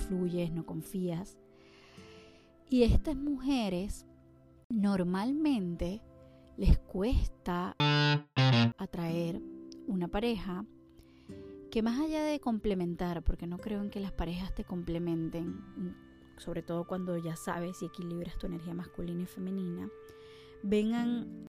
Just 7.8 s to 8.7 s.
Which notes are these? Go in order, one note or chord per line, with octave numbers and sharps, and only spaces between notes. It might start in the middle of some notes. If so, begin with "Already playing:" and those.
Already playing: D3
C3
A#2